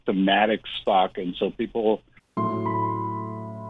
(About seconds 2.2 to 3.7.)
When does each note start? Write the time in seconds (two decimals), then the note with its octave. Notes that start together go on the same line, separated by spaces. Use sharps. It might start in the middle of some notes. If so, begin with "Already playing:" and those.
2.37 A2 F#3 A3 C6
2.66 B5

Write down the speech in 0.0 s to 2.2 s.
thematic stock, and so people